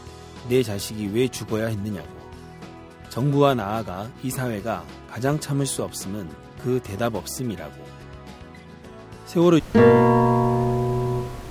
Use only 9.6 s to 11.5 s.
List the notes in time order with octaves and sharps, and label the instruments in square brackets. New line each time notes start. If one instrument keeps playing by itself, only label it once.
[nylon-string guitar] B2 A#3